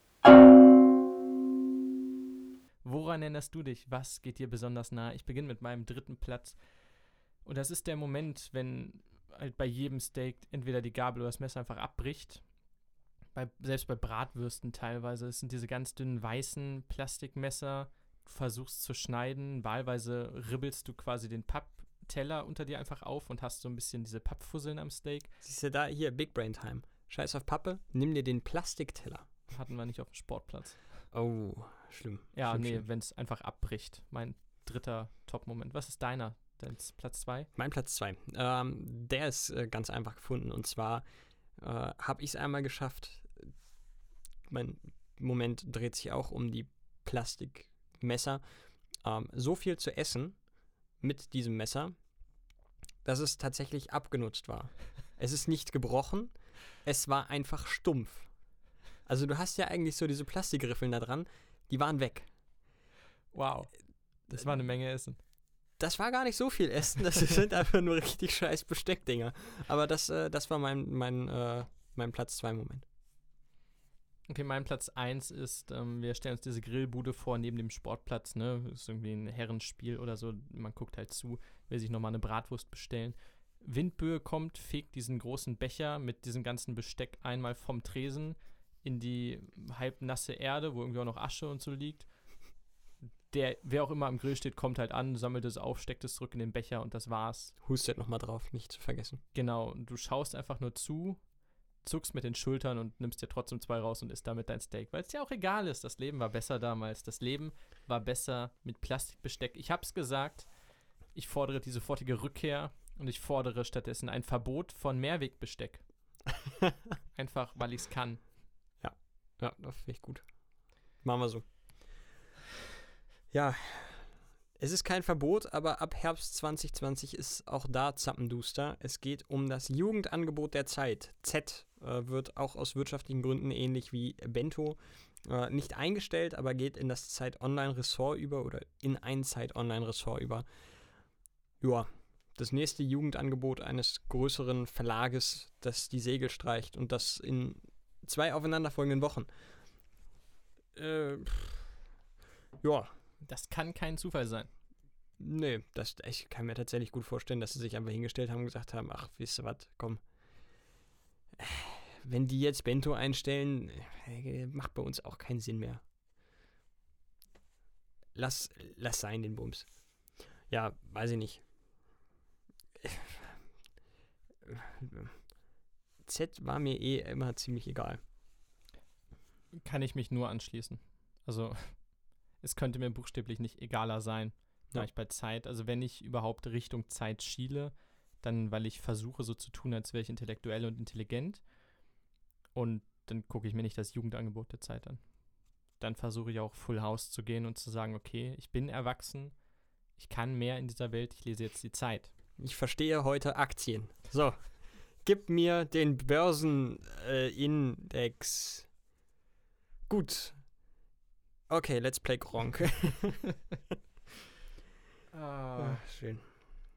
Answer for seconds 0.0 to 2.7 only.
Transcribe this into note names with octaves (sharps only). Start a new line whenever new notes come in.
C4 F#4 D5 F5 G#5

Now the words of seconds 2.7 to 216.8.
Woran erinnerst du dich? Was geht dir besonders nahe? Ich beginne mit meinem dritten Platz. Und das ist der Moment, wenn halt bei jedem Steak entweder die Gabel oder das Messer einfach abbricht bei, selbst bei Bratwürsten teilweise, es sind diese ganz dünnen weißen Plastikmesser, du versuchst zu schneiden, wahlweise ribbelst du quasi den Pappteller unter dir einfach auf und hast so ein bisschen diese Pappfusseln am Steak. Siehst du da hier, Big Brain Time. Scheiß auf Pappe, nimm dir den Plastikteller. Hatten wir nicht auf dem Sportplatz. Oh, schlimm. Ja, schlimm, nee, wenn es einfach abbricht. Mein dritter Top-Moment. Was ist deiner? Dein Platz 2? Mein Platz 2. Ähm, der ist äh, ganz einfach gefunden. Und zwar äh, habe ich es einmal geschafft. Mein Moment dreht sich auch um die Plastikmesser. Ähm, so viel zu essen mit diesem Messer, dass es tatsächlich abgenutzt war. Es ist nicht gebrochen, es war einfach stumpf. Also du hast ja eigentlich so diese Plastikgriffeln da dran, die waren weg. Wow. Das war eine Menge Essen. Das war gar nicht so viel Essen, das sind einfach nur richtig scheiß Besteckdinger. Aber das, äh, das war mein, mein, äh, mein Platz 2 Moment. Okay, mein Platz 1 ist, ähm, wir stellen uns diese Grillbude vor neben dem Sportplatz, ne? Das ist irgendwie ein Herrenspiel oder so. Man guckt halt zu, will sich nochmal eine Bratwurst bestellen. Windböe kommt, fegt diesen großen Becher mit diesem ganzen Besteck einmal vom Tresen in die halbnasse Erde, wo irgendwie auch noch Asche und so liegt. Der, wer auch immer am Grill steht, kommt halt an, sammelt es auf, steckt es zurück in den Becher und das war's. Hustet nochmal drauf, nicht zu vergessen. Genau, und du schaust einfach nur zu, zuckst mit den Schultern und nimmst dir trotzdem zwei raus und isst damit dein Steak, weil es ja auch egal ist. Das Leben war besser damals. Das Leben war besser mit Plastikbesteck. Ich hab's gesagt, ich fordere die sofortige Rückkehr und ich fordere stattdessen ein Verbot von Mehrwegbesteck. Einfach, weil ich's kann. Ja, das finde ich gut. Machen wir so. Ja, es ist kein Verbot, aber ab Herbst 2020 ist auch da zappenduster. Es geht um das Jugendangebot der Zeit. Z äh, wird auch aus wirtschaftlichen Gründen ähnlich wie Bento äh, nicht eingestellt, aber geht in das Zeit Online-Ressort über oder in ein Zeit Online-Ressort über. Ja, das nächste Jugendangebot eines größeren Verlages, das die Segel streicht und das in zwei aufeinanderfolgenden Wochen. Äh, ja, Das kann kein Zufall sein. Nee, das, ich kann mir tatsächlich gut vorstellen, dass sie sich einfach hingestellt haben und gesagt haben, ach, wisst ihr was, komm. Wenn die jetzt Bento einstellen, äh, macht bei uns auch keinen Sinn mehr. Lass, lass sein, den Bums. Ja, weiß ich nicht. Z war mir eh immer ziemlich egal. Kann ich mich nur anschließen. Also, es könnte mir buchstäblich nicht egaler sein, da Ja. ich bei Zeit, also wenn ich überhaupt Richtung Zeit schiele, dann weil ich versuche so zu tun, als wäre ich intellektuell und intelligent. Und dann gucke ich mir nicht das Jugendangebot der Zeit an. Dann versuche ich auch Full House zu gehen und zu sagen, okay, ich bin erwachsen, ich kann mehr in dieser Welt, ich lese jetzt die Zeit. Ich verstehe heute Aktien. So, gib mir den Börsenindex. Gut. Okay, let's play Gronk. Ah, schön.